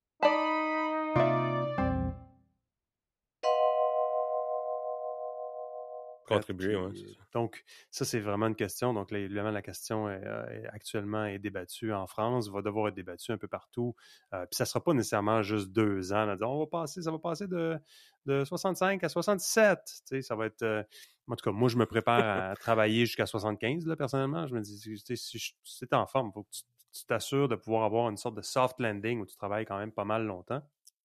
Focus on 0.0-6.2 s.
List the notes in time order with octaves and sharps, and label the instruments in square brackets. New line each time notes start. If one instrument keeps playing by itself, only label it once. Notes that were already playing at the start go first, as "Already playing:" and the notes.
[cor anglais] D#4 [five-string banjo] D5 A5 [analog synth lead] B5
[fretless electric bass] C3 A#3 [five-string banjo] F4 E5 [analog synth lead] D5
[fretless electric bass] A#1 E2 G3 [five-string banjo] C4
[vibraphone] B4 D#5 F5 F#5 C6